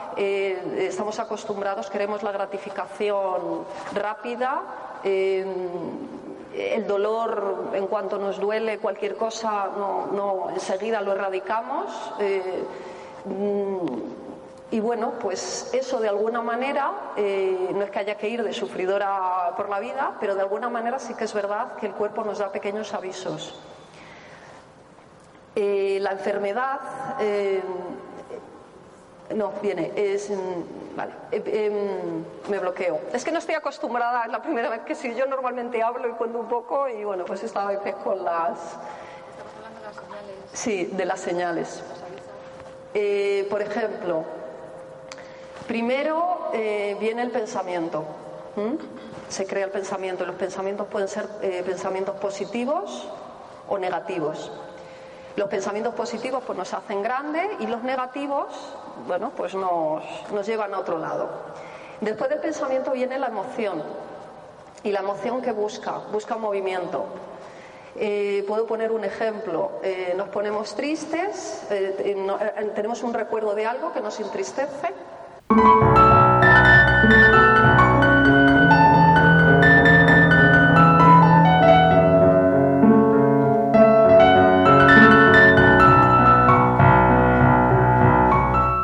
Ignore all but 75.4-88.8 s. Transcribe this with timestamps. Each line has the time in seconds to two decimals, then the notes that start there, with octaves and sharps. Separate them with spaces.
75.50 A3 C#6
75.58 B5
75.65 C#6
75.81 B1
75.96 E6
76.11 B1
76.42 B1 A6
76.55 F#6
76.65 A6
76.73 B1
76.87 F#6
77.03 A3
77.11 A6
77.22 F#6
77.33 B2 E6
77.56 F#6
77.64 B1
77.78 C#6
77.94 C#4
78.02 F#6
78.25 C#3 F#6
78.48 F#6
78.55 E1
78.71 A5
78.86 E1
78.94 A5
79.16 E1 F#6
79.39 F#6
79.47 C#3
79.62 A6
79.77 E1
79.85 A6
80.08 E1 A6
80.31 F#6
80.38 C#3
80.53 F#6
80.69 E2
80.76 E6
81.00 E1 B5
81.22 A5
81.30 E1
81.45 F#5
81.60 E1 E5
81.68 F#5
81.90 F#2 E5
82.21 F#2
82.52 C#3
82.83 A3
83.13 C#3
83.44 C#3
83.74 A3 E5
84.05 F#2 E5
84.20 F#5
84.35 F#2
84.65 C#3 E6
84.80 F#6
84.88 A6
84.96 A3
85.02 E6
85.11 F#6
85.27 F#2
85.34 A6
85.57 B1 F#6
85.80 E6
85.87 B1
86.03 E6
86.18 B3
86.26 E6
86.48 B1 C#6
86.79 B1
87.09 B3
87.40 B1
87.71 B2
88.01 B1
88.32 B1 C#6
88.54 E6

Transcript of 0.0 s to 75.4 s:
eh, estamos acostumbrados, queremos la gratificación rápida. el dolor, en cuanto nos duele cualquier cosa, no, no enseguida lo erradicamos. Eh, mm, y bueno, pues eso de alguna manera, eh, no es que haya que ir de sufridora por la vida, pero de alguna manera sí que es verdad que el cuerpo nos da pequeños avisos. Eh, la enfermedad, eh, no, viene, es. Mm, vale, em, me bloqueo. Es que no estoy acostumbrada, es la primera vez que sí, yo normalmente hablo y cuento un poco y bueno, pues esta vez con las. Estamos hablando de las señales. Sí, de las señales. por ejemplo, Primero eh, viene el pensamiento. Se crea el pensamiento. Los pensamientos pueden ser eh, pensamientos positivos o negativos. Los pensamientos positivos pues nos hacen grandes y los negativos, bueno, pues nos, llevan a otro lado. Después del pensamiento viene la emoción. Y la emoción que busca, busca movimiento. Eh, puedo poner un ejemplo. nos ponemos tristes, tenemos un recuerdo de algo que nos entristece